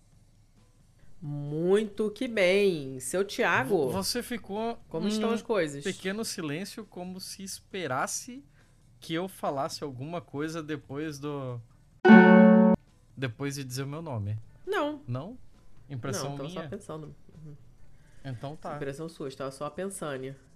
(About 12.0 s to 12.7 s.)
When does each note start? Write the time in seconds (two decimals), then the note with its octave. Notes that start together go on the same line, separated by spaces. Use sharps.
12.05 F#4
12.08 A3
12.11 F#3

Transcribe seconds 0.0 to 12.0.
Muito que bem. Seu Thiago. Você ficou. Como estão as coisas? Pequeno silêncio, como se esperasse que eu falasse alguma coisa depois do.